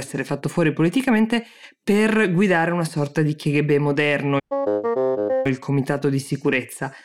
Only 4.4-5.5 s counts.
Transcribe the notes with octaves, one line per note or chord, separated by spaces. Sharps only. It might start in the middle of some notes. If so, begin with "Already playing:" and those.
C#4
G#2
A#3
C3
G#2
C4